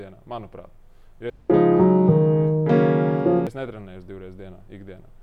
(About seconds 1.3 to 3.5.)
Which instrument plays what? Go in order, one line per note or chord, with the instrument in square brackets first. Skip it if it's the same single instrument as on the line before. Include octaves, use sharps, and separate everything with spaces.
[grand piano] C#3 G#3 D#4 [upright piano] F3
[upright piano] F#3
D#3
[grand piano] C#3 F#3 A#3 C#4
[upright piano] F3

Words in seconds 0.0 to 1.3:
dienā. Manuprāt, jo